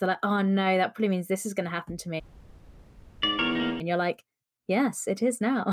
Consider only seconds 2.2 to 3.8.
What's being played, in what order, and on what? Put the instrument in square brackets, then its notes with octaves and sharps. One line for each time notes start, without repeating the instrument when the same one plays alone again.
[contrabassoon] G#2 [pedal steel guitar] D5
[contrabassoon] E2 [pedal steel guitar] A#4 C#5
[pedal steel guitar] A#3 D#4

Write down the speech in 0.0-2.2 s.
they're like, oh no, that probably means this is going to happen to me.